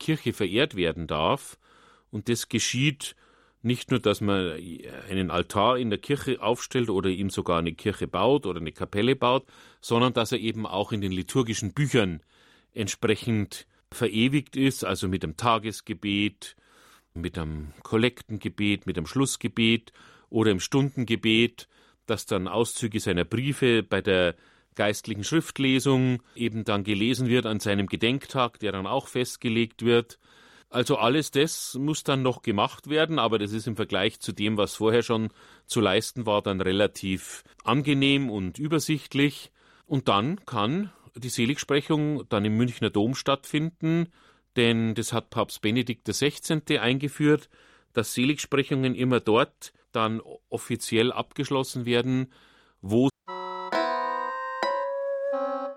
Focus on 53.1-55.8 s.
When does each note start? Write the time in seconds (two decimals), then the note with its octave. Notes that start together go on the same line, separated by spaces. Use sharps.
53.28 F#3 B5 E6
53.72 B3 E4 C5 A#5
54.63 C#5 B5
55.32 C4 C#4